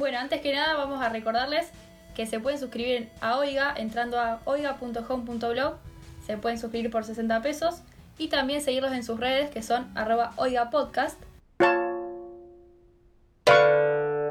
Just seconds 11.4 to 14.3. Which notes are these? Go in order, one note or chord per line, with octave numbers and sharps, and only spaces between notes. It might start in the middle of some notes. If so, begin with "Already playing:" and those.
F4 C#5 A5
D3 B4 F5 C#6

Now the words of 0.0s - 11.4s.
Bueno, antes que nada vamos a recordarles que se pueden suscribir a Oiga entrando a oiga.home.blog. Se pueden suscribir por 60 pesos y también seguirlos en sus redes que son arroba Oiga Podcast,